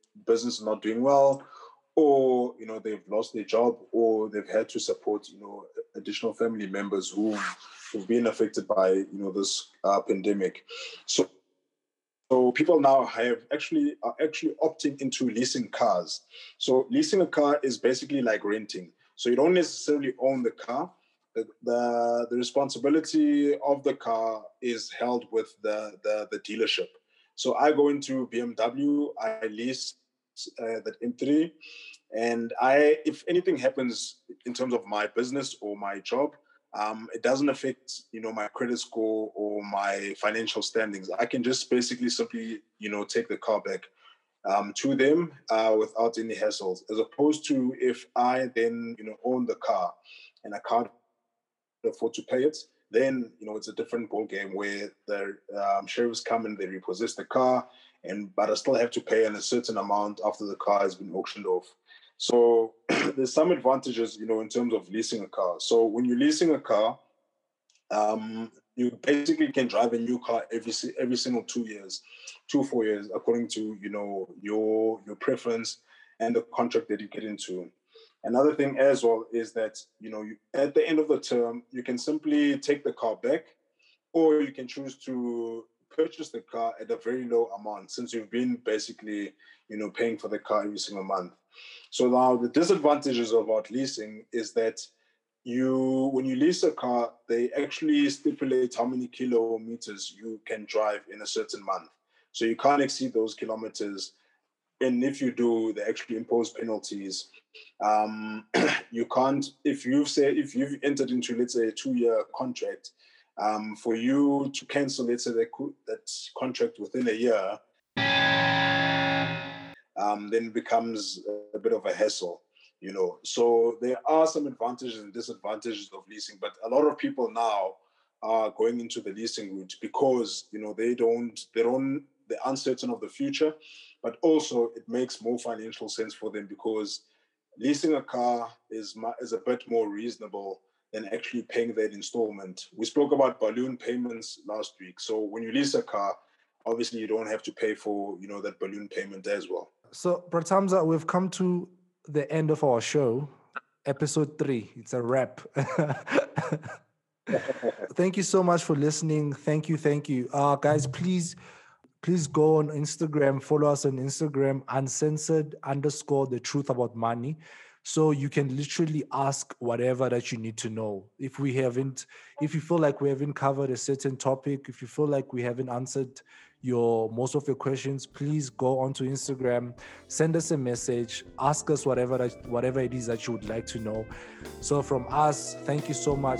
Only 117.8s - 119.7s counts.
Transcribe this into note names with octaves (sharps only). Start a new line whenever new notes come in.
C#4 G4